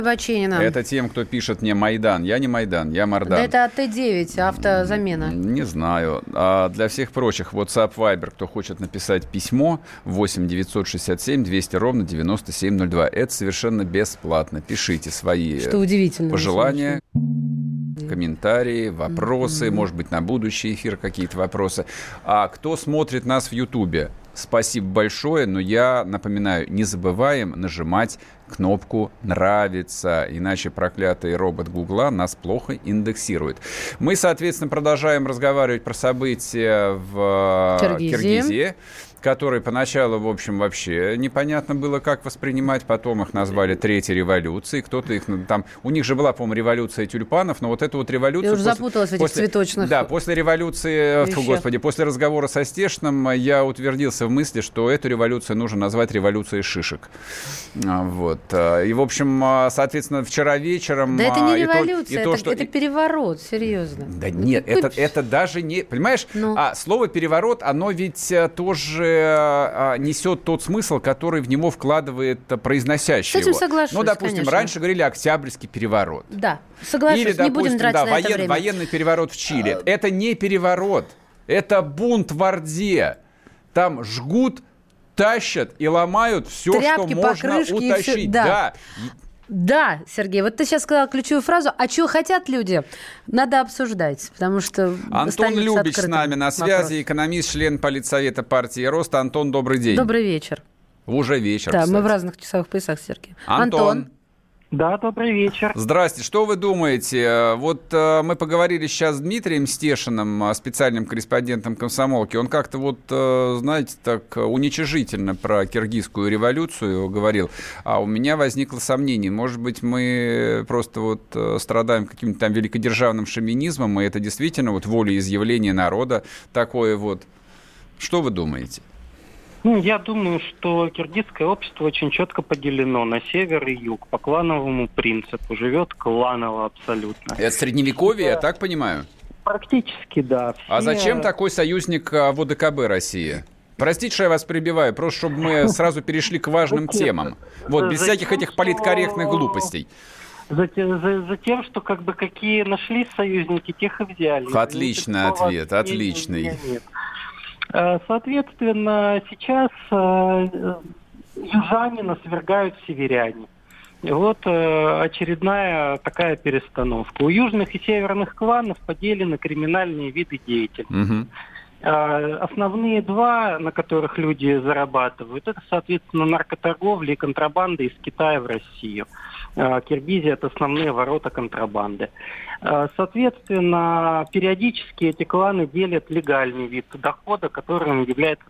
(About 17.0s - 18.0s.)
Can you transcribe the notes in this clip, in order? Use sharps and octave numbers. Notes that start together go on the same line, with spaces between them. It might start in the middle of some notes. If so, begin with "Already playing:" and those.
D3 A#3 B3